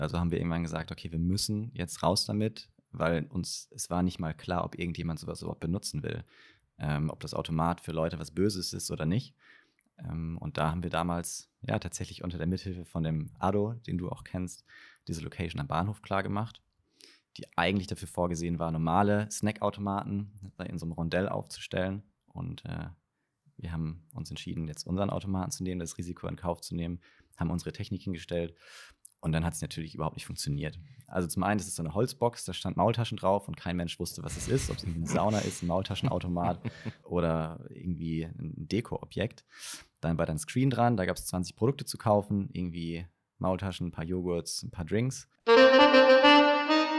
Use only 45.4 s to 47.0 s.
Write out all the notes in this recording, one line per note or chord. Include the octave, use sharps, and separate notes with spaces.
A#3
C4
C4
D4
C4
C4
D4
D#4